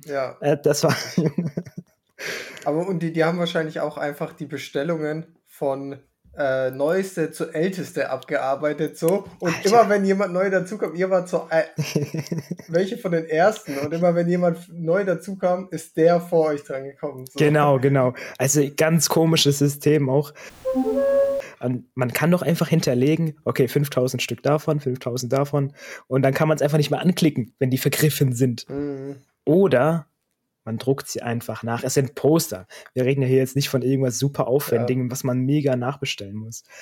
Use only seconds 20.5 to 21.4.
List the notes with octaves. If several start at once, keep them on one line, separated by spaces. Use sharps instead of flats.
C5
C4
A4
C#5